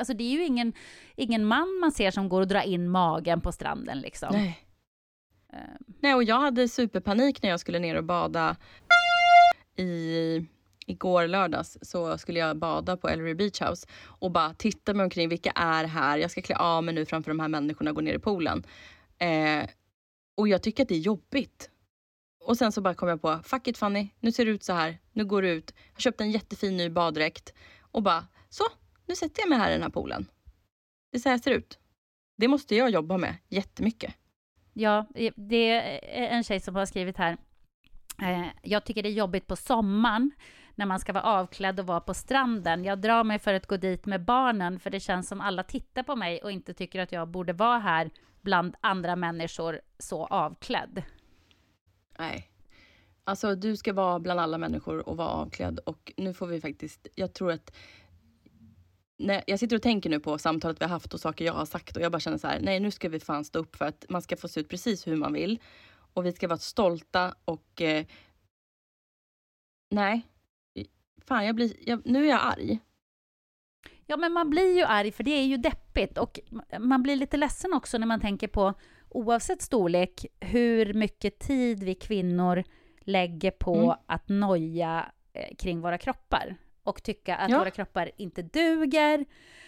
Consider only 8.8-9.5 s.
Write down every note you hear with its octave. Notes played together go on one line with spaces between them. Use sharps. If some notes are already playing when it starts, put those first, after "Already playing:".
F5